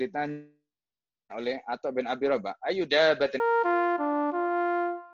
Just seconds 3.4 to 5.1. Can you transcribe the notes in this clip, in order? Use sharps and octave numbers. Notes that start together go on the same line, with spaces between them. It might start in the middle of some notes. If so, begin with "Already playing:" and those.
Already playing: A#4
F4
D4
F4